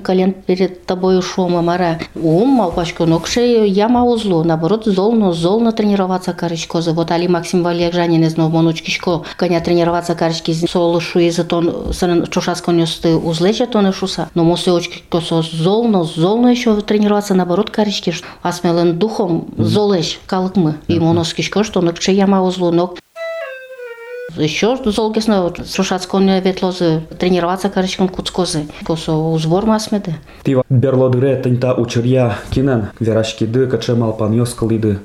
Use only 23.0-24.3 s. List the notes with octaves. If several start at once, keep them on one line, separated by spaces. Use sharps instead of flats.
E5
C#5
C5
C5
B4
A#4
A#4
B4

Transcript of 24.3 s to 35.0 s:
еще золгесно чушаско ветлозы тренироваться карышком куцкозы. Косо узвор масмеды. Тива берлодре тынта учерья кинен, верашки ды, качемал пан Йоскалиды,